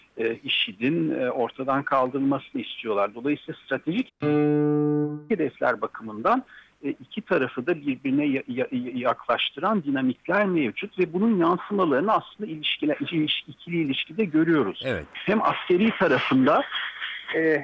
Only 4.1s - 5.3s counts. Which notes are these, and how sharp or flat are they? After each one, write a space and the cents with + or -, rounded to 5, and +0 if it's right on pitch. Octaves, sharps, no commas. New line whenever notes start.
D3 +20